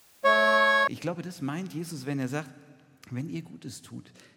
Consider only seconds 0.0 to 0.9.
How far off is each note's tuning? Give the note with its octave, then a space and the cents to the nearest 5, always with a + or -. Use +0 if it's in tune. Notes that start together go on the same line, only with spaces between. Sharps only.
A3 -20 C#5 -5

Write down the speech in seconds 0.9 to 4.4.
Ich glaube, das meint Jesus, wenn er sagt, wenn ihr Gutes tut,